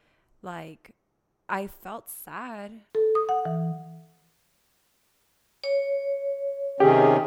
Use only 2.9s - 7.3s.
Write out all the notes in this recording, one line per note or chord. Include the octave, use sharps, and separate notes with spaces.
A4
D#6
F#5
E3
C#5
C3 D#3 C#4 G4 G#4